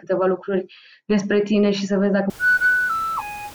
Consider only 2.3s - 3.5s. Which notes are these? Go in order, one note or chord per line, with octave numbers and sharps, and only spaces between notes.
F#6
F#6
E6
G#5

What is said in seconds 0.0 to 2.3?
câteva lucruri despre tine și să vezi dacă